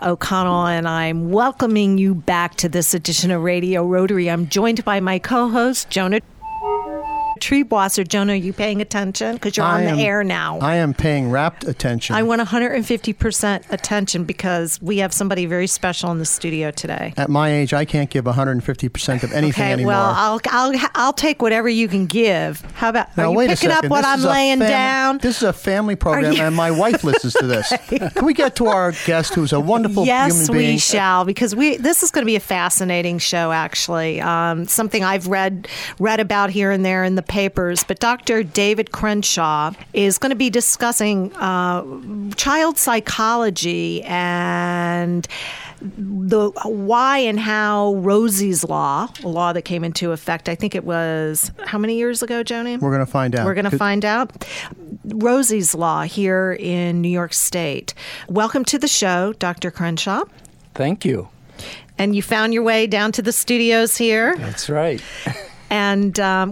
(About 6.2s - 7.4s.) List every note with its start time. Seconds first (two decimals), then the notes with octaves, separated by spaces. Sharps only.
6.42 A5
6.61 G#4 F#5 A#5
6.83 D#4 D5
7.03 A5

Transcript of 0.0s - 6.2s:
O'Connell, and I'm welcoming you back to this edition of Radio Rotary. I'm joined by my co host, Jonah